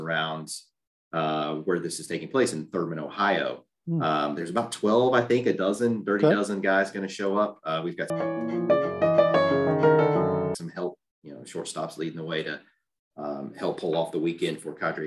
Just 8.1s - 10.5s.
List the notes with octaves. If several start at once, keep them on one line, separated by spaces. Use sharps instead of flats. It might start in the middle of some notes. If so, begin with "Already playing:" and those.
Already playing: E3 D5
E3 C#5
A#2
F3
C#3 D5
F#2
E3 D#5
E3 D5
F#2 C#5
C#3
D#3
D#3 A#4
D3 A4
F#2